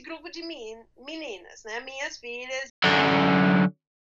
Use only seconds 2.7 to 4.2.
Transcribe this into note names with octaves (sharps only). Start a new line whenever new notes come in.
F#2 D3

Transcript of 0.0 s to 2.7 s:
grupo de meninas, né? Minhas filhas